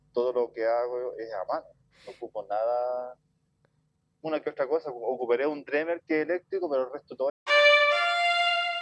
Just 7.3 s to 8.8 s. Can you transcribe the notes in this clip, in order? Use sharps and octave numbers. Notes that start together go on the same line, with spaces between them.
D5
F5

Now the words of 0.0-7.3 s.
todo lo que hago es a mano, no ocupo nada una que otra cosa, ocuparé un Dremer que es eléctrico, pero el resto todo